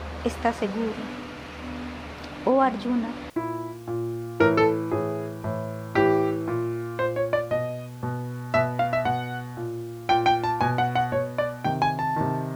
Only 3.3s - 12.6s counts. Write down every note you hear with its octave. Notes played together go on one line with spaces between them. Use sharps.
A#2 E4
A#2
A2 E3 A#4
A4
A2 E3 G#4
A2 E3
A2 E3 G4
A#2
A#2 C5
C#5
D5
B2 D#5
B2
B2 E5
F5
E5
B2 F#5
A#2
A#2 G5
G5
A5
B2 G#5
F#5
F#5
B2 C#5
D5
C3 D#3 G5
G#5
A5
C3 D#3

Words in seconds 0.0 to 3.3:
está seguro. Oh Arjuna,